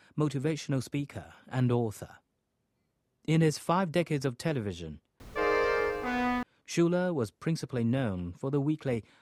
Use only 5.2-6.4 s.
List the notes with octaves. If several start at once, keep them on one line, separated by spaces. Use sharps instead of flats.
D#4 G#4 A#4 C5 D5 F5
B3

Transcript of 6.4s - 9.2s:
Schuller was principally known for the weekly